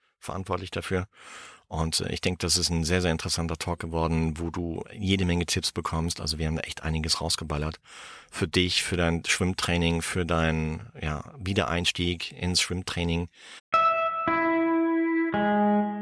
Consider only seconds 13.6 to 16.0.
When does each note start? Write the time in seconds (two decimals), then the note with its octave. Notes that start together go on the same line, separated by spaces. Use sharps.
13.74 E5
14.28 E4
15.34 G#3